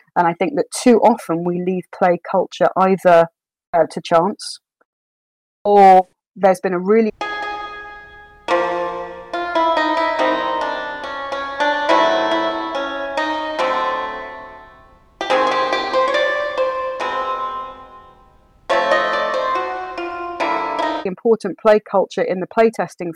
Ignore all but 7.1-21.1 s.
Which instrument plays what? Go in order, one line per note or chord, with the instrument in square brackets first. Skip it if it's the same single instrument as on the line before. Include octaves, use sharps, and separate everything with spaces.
[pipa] G#4
G#4
F3 A#3
F4
E4
D#4
E4
D#3 G3 C4 D#4
D4
C#4
C#4
D4
C3 D#3 F#3 A3 E4
E4
C#4
D#4
D3 F#3 A3 C4
G4
D#3 G#3 C4 G#4
G#4
G4
G4
C5
C#5
D5
C5
B2 G#3 C4
F3 A3 C4 C#5
D#5
D5
C5
F#4
F4
D3 G3 A#3 E4
E4
D#4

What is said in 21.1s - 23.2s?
important play culture in the playtesting